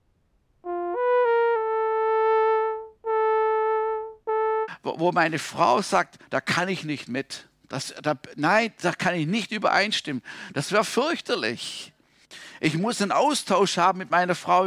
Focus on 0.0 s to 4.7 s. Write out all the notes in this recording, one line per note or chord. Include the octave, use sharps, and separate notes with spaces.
F4
B4
A#4
A4
A4
A4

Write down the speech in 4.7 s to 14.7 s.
wo meine Frau sagt, da kann ich nicht mit. Das, da, nein, da kann ich nicht übereinstimmen. Das wäre fürchterlich. Ich muss einen Austausch haben mit meiner Frau.